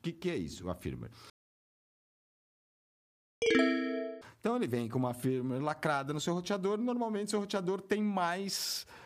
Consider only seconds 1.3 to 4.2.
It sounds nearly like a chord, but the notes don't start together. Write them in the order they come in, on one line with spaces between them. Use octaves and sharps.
A#4 A4 E4 C4 E5